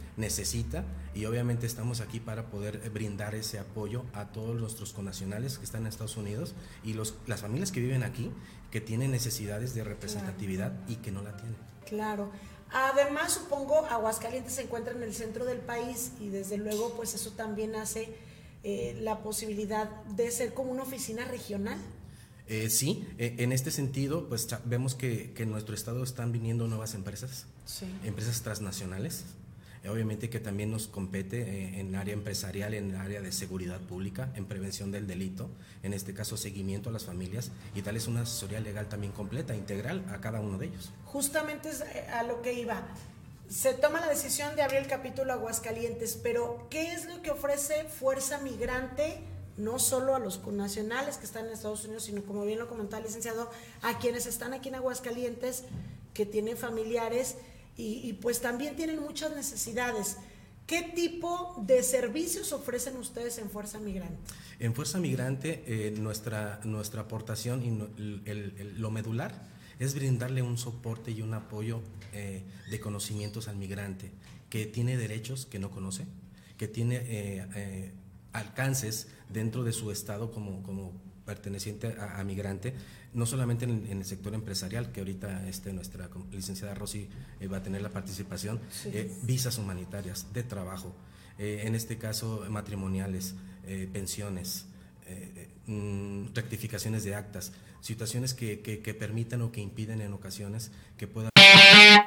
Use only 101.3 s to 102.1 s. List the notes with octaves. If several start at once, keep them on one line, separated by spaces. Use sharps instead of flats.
G3
G3
G#3